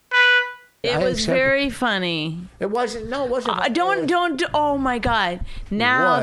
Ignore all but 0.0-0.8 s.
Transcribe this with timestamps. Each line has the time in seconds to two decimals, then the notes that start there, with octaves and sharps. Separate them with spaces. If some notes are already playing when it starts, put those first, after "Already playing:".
0.13 B4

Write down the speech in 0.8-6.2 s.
it I was accepted- very funny. It wasn't. No, it wasn't. Uh, don't don't oh my god now What?